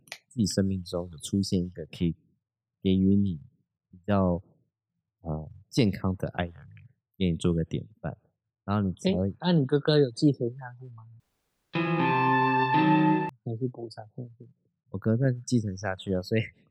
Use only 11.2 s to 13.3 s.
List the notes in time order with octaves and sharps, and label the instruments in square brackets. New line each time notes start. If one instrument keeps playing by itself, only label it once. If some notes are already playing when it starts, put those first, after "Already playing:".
[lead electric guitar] E3 F3
[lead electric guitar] C3 [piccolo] A5
[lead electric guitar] D#3 F#3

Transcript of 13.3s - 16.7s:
还是补偿下去？我哥再继承下去啊，所以